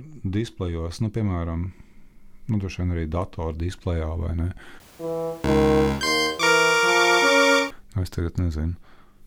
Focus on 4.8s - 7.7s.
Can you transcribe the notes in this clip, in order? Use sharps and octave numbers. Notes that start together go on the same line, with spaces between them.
E3
C#2 D#3
D#2 C6 G6
E3 A#4 C#6 D6
F3
C#4